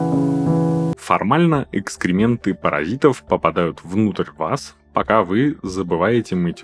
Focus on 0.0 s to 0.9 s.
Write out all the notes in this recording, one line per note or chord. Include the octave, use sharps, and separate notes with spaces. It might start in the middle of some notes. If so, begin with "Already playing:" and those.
Already playing: C#3 E3 F#5
C#3
E3